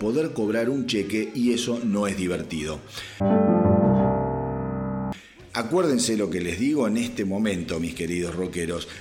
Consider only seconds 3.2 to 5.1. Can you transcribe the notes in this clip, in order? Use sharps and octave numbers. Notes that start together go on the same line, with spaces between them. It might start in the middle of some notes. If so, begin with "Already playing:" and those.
Already playing: G2
A3
F3
G2
C2
C2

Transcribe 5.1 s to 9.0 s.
Acuérdense lo que les digo en este momento, mis queridos rockeros.